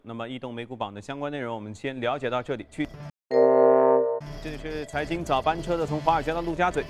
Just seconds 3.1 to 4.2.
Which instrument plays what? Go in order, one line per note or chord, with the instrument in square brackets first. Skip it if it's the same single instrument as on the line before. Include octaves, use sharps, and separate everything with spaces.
[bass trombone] C3 [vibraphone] A#4 D5